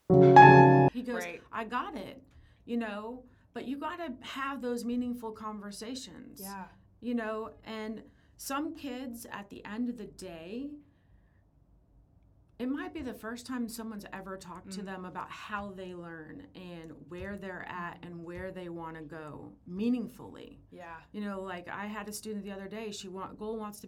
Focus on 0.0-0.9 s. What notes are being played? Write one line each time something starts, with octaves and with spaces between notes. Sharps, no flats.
C#3 F#3
G#5
C#3 F#3 A5